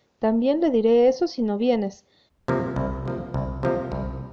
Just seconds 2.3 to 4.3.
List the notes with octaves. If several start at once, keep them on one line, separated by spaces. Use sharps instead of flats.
C3 F3 A#3
C2
C3 F3 A#3
C2
C3 F3 A#3
C2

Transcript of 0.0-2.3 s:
También le diré eso si no vienes.